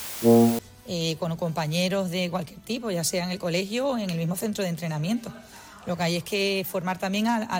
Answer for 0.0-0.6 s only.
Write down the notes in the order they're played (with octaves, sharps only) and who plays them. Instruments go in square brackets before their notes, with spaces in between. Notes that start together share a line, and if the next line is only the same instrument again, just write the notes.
[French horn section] A#2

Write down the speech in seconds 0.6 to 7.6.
eh, con compañeros de cualquier tipo, ya sea en el colegio o en el mismo centro de entrenamiento. Lo que hay es que formar también a,